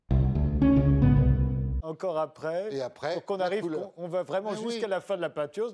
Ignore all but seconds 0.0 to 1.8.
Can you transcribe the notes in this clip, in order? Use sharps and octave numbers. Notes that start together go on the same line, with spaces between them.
C2
D2
C#4
C#2 C#3
A#1 G#2 B3
C2